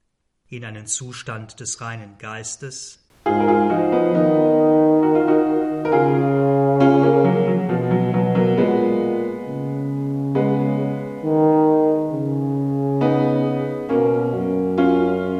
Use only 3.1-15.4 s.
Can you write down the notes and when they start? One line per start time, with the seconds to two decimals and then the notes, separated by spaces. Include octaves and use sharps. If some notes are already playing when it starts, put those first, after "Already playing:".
3.26 G#2 F4 G#4
3.40 A#4
3.48 F4 G#4
3.70 F3 D#4 F#4
3.92 B3 D#4
4.14 D#3 B3 D#4
5.03 F#4
5.15 F4
5.27 D#4 F#4
5.85 A#4
5.91 C#3 F4 G#4
6.80 C#4 F4
7.02 A#3 C#4
7.24 F#3 A#3
7.48 F#3
7.69 B2 F3
7.91 F#3
8.13 B2 F#3
8.35 F#3 A#3
8.58 A#2 G#3 B3
9.46 C#3
10.35 G#3 B3
11.24 D#3
12.12 C#3
13.01 B3 D#4
13.89 B2 A#3 C#4
14.34 F#2
14.78 C#4 F4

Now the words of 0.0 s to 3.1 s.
in einen Zustand des reinen Geistes,